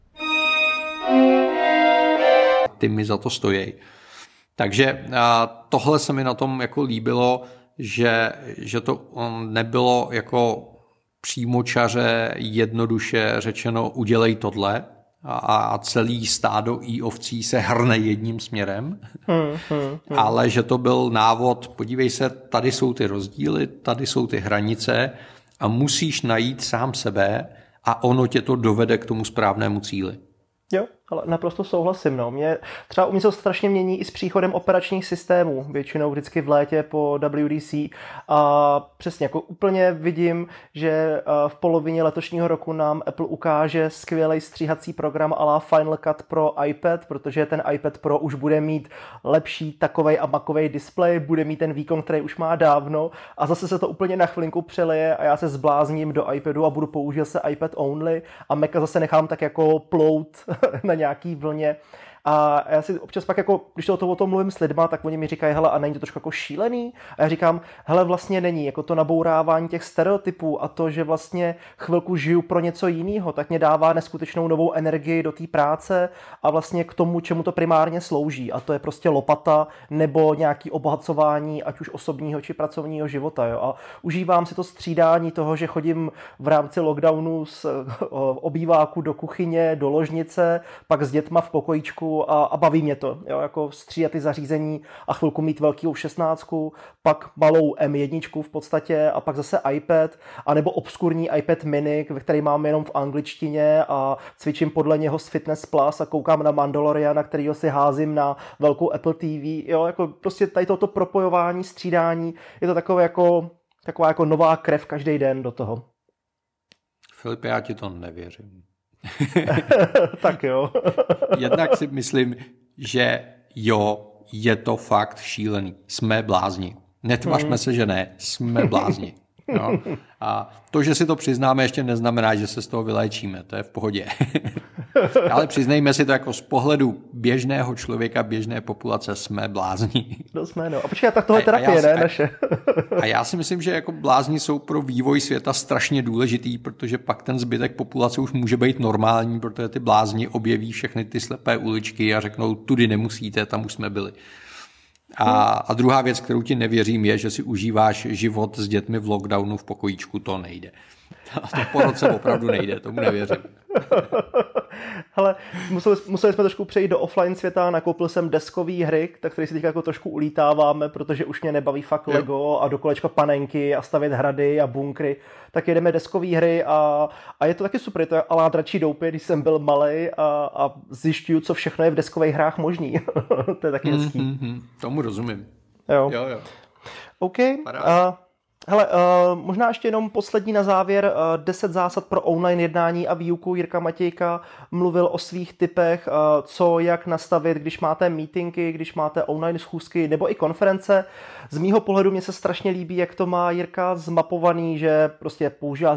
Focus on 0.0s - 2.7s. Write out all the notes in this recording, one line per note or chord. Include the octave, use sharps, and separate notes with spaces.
D#4 D#6
C4 F#4 E5
D#4 B4 F5
C5 D5 E5 F#5 G5